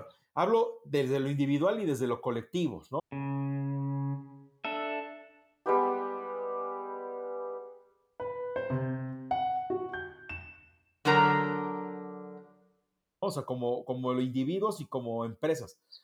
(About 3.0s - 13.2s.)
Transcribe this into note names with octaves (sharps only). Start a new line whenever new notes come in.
C#3
D4 A4 E5
G3 G#3 B3 G4
B4
C5
C3
F#5
F#4
G6
E7
D3 F#3 D4 A#4 A#5